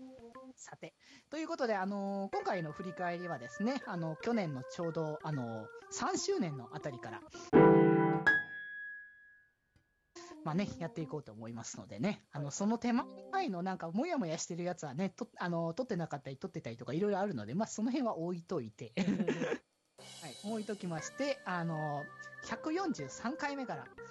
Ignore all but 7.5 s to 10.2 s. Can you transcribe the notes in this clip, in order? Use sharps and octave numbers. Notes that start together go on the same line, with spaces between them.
D3 E3 G3 B4
G#6